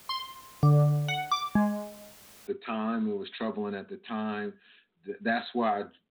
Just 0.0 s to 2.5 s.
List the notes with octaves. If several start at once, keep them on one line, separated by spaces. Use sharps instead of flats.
C6
D3
F#5
D6
G#3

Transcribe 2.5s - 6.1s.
the time, it was troubling at the time. th- That's where